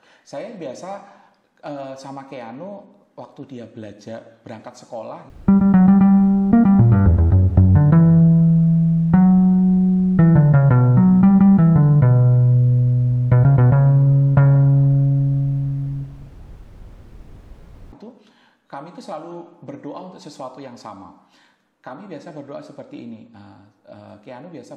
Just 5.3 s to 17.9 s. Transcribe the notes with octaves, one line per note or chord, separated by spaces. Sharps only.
G3
G3
F#3
G3
G3
A#3
G3
A#2
G2
E2
E2
F#2
F#2
D3
E3
F#3
E3
D3
C#3
B2
F#3
G3
G3
E3
D3
B2
B2
C#3
B2
C#3
C#3